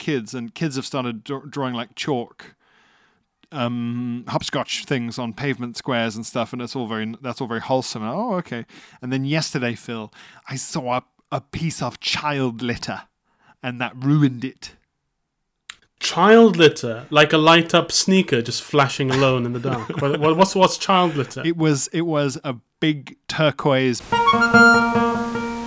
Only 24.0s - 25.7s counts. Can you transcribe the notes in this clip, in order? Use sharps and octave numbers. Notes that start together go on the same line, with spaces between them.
A#4 A#5
C#6
A#3
F6
A#3 F6
A#4
A#3
A#3
A#4